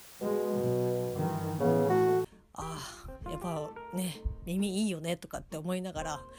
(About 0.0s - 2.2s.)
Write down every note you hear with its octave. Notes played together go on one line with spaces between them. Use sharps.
B2 G#3
B1
G2 D#3 E3
A1 C#3 E3 B3
A3 F#4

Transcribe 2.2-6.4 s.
ああやっぱね耳いいよねとかって思いながら